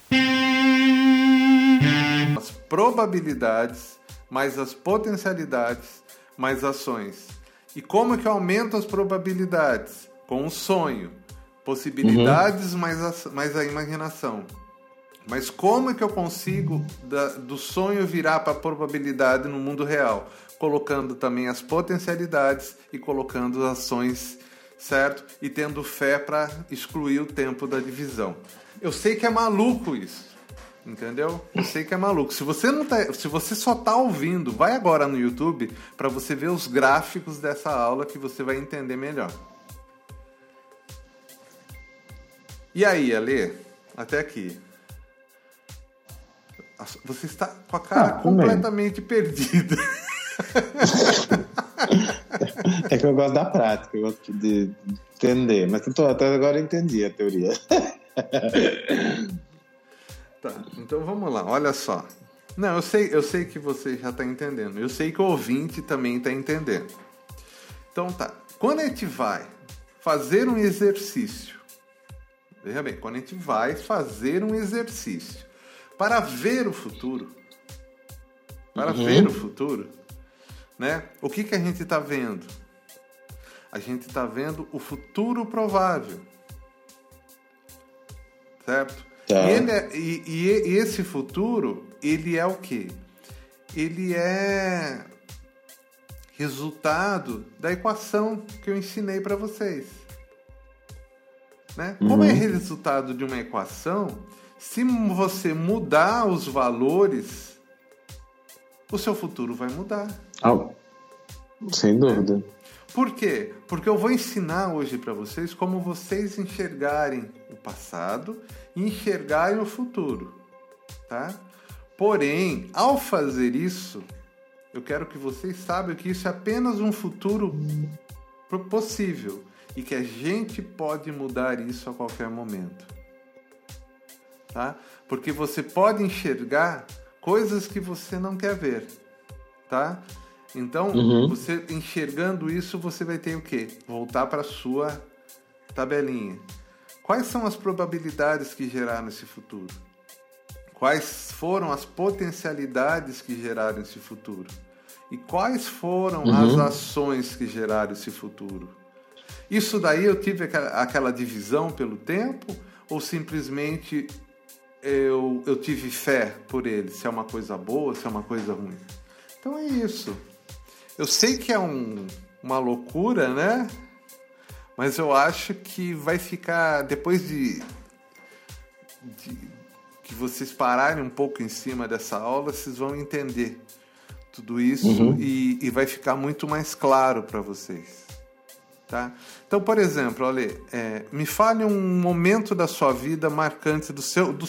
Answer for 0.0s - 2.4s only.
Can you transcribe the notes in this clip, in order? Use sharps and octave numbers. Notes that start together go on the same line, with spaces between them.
C4
D3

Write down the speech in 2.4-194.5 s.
as probabilidades mais as potencialidades mais ações. E como que eu aumento as probabilidades? Com um sonho, possibilidades uhum. mais, a, mais a imaginação. Mas como é que eu consigo da, do sonho virar para a probabilidade no mundo real? Colocando também as potencialidades e colocando ações, certo? E tendo fé para excluir o tempo da divisão. Eu sei que é maluco isso. Entendeu? Eu sei que é maluco. Se você não tá, se você só tá ouvindo, vai agora no YouTube para você ver os gráficos dessa aula que você vai entender melhor. E aí, Ale? Até aqui. Você está com a cara ah, completamente perdida. é que eu gosto da prática, eu gosto de entender, mas tô, até agora eu entendi a teoria. tá, então vamos lá, olha só. Não, eu sei, eu sei que você já está entendendo. Eu sei que o ouvinte também está entendendo. Então tá. Quando a gente vai fazer um exercício, veja bem, quando a gente vai fazer um exercício para ver o futuro, para uhum. ver o futuro, né? O que que a gente está vendo? A gente está vendo o futuro provável, certo? Tá. E, ele é, e, e, esse futuro, ele é o quê? Ele é resultado da equação que eu ensinei para vocês. Né? Uhum. Como é resultado de uma equação, se você mudar os valores, o seu futuro vai mudar. Oh, sem dúvida. Por quê? Porque eu vou ensinar hoje para vocês como vocês enxergarem o passado e enxergarem o futuro, tá? Porém, ao fazer isso, eu quero que vocês saibam que isso é apenas um futuro possível e que a gente pode mudar isso a qualquer momento, tá? Porque você pode enxergar coisas que você não quer ver, tá? Então, uhum. você enxergando isso, você vai ter o quê? Voltar para sua tabelinha. Quais são as probabilidades que geraram esse futuro? Quais foram as potencialidades que geraram esse futuro? E quais foram uhum. as ações que geraram esse futuro? Isso daí eu tive aquela divisão pelo tempo ou simplesmente eu, eu tive fé por ele, se é uma coisa boa, se é uma coisa ruim? Então é isso. Eu sei que é um, uma loucura, né? Mas eu acho que vai ficar depois de, de que vocês pararem um pouco em cima dessa aula, vocês vão entender tudo isso uhum. e, e, vai ficar muito mais claro para vocês. Tá? Então, por exemplo, olha, é, me fale um momento da sua vida marcante do seu, do